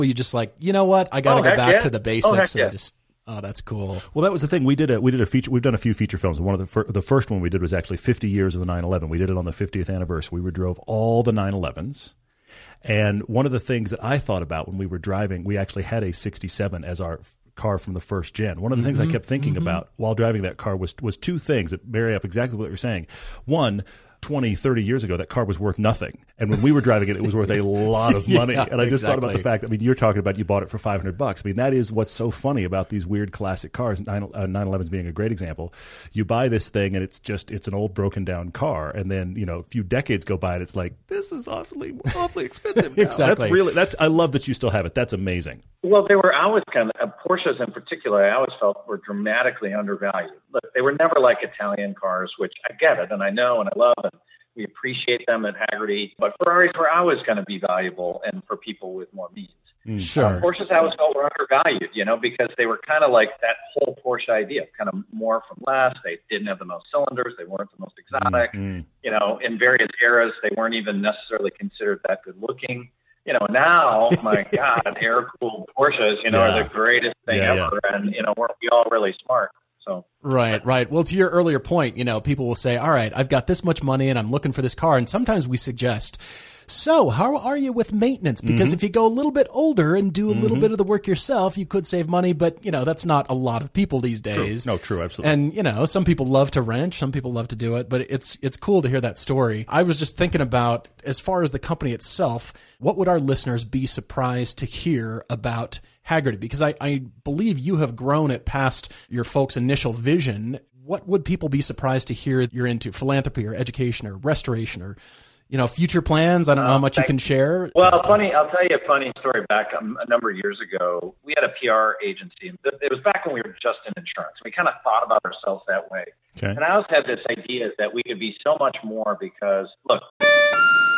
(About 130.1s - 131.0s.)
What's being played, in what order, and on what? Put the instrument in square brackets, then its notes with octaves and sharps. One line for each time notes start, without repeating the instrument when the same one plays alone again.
[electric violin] D5
F6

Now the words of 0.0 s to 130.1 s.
Where you just like, you know what? I got to Oh, go back yeah. to the Oh, basics yeah. and just. Oh, that's cool. Well, that was the thing. We did a we did a feature. We've done a few feature films. One of the fir- the first one we did was actually 50 years of the 911. We did it on the 50th anniversary. We drove all the 911s. And one of the things that I thought about when we were driving, we actually had a 67 as our f- car from the first gen. One of the things I mm-hmm. kept thinking mm-hmm. about while driving that car was was two things that marry up exactly what you're saying. One, 20, 30 years ago, that car was worth nothing. And when we were driving it, it was worth a lot of money. Yeah, and I just thought about the fact, I mean, you're talking about you bought it for 500 bucks. I mean, that is what's so funny about these weird classic cars. 9, uh, 911s being a great example. You buy this thing and it's just, it's an old broken down car. And then, you know, a few decades go by and it's like, this is awfully, awfully expensive. now. Exactly. That's really, that's, I love that you still have it. That's amazing. Well, they were always kind of uh, Porsches in particular. I always felt were dramatically undervalued. Look, they were never like Italian cars, which I get it and I know and I love and we appreciate them at Hagerty. But Ferraris were always going to be valuable and for people with more means. Mm. Sure. Uh, Porsches I always felt were undervalued, you know, because they were kind of like that whole Porsche idea, kind of more from less. They didn't have the most cylinders. They weren't the most exotic. Mm-hmm. You know, in various eras, they weren't even necessarily considered that good looking. You know, now, my God, air cooled Porsches, you know, Yeah. are the greatest thing Yeah, ever. And, you know, we're we all really smart. So, Right, right. Well, to your earlier point, you know, people will say, all right, I've got this much money and I'm looking for this car. And sometimes we suggest, so how are you with maintenance? Because mm-hmm. if you go a little bit older and do a little mm-hmm. bit of the work yourself, you could save money. But, you know, that's not a lot of people these days. No, true. Absolutely. And you know, some people love to wrench, some people love to do it, but it's it's cool to hear that story. I was just thinking about as far as the company itself, what would our listeners be surprised to hear about Hagerty? Because I, I believe you have grown it past your folks' initial vision. What would people be surprised to hear you're into? Philanthropy or education or restoration or you know, future plans? I don't know how much you can share. Well, funny. I'll tell you a funny story. Back um, a number of years ago, we had a PR agency. and It was back when we were just in insurance. We kind of thought about ourselves that way. Okay. And I always had this idea that we could be so much more because, look,